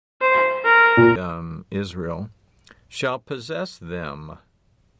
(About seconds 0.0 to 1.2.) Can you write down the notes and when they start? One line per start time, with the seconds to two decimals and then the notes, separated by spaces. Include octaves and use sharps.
0.21 C5
0.65 A#4
0.97 A#2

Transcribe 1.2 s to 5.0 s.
um, Israel, shall possess them.